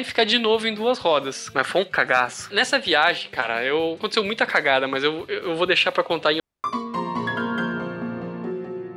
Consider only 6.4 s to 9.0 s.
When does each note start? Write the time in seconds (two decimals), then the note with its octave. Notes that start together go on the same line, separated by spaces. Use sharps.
6.64 D6
6.73 A#3 B5 C#6
6.94 F3 A#5 C6
7.15 A#2 B5 C#6
7.27 G#6
7.37 A#3 F6 G6
7.58 F3 F6 G6
7.80 F3
8.01 A#2
8.21 F3
8.44 F#3
8.64 F#3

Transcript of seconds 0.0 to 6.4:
ficar de novo em duas rodas. Mas foi um cagaço. Nessa viagem, cara, eu aconteceu muita cagada, mas eu, eu vou deixar pra contar em